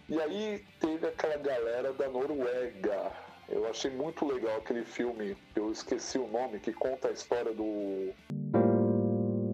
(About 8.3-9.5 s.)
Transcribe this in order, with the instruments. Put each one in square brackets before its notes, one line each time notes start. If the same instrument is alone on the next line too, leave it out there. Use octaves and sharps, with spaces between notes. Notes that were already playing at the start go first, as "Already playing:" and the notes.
Already playing: [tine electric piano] D3 G3 A#3
A2 G3 A#3 F4 C5